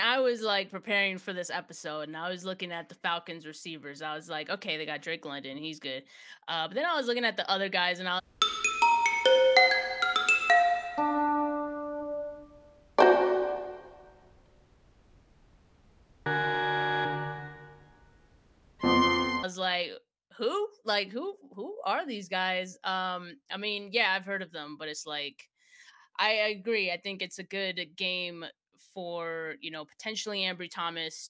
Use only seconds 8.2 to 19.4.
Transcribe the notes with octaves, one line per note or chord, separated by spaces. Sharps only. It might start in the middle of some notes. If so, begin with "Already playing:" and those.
E6
D#7
A#5
C#7
C5
F#5
G#6
F6
E6
E7
F5
D4
F#4 C5 D5
D3 F#4 A#4 G#5
F2 B3 C6 D6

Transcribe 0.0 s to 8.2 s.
I was like preparing for this episode and I was looking at the Falcons receivers, I was like, okay, they got Drake London, he's good. Uh, but then I was looking at the other guys and I